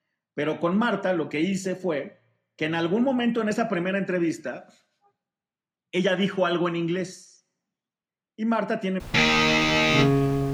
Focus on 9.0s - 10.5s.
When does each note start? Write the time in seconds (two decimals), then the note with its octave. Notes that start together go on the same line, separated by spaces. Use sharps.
9.14 D#2 D#3
9.90 C#3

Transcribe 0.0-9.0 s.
Pero con Marta lo que hice fue que en algún momento en esa primera entrevista, ella dijo algo en inglés. Y Marta tiene